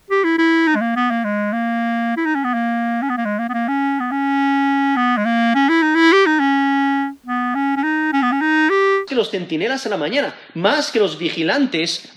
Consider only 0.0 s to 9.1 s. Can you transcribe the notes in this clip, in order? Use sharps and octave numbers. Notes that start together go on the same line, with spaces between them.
G4
E4
E4
D#4
G#3
A#3
B3
A#3
G#3
A#3
E4
D#4
C#4
B3
A#3
C#4
B3
A#3
G#3
A#3
B3
A#3
C#4
B3
C#4
B3
G#3
A#3
C#4
E4
D#4
E4
G4
D#4
C#4
B3
C#4
C#4
D#4
C#4
B3
C#4
D#4
G4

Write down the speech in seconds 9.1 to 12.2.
que los centinelas a la mañana, más que los vigilantes